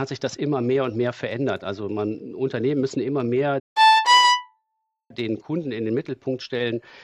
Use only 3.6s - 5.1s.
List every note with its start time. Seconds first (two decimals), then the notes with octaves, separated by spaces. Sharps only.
3.78 A5
4.07 B5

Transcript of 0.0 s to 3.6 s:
hat sich das immer mehr und mehr verändert. Also man, Unternehmen müssen immer mehr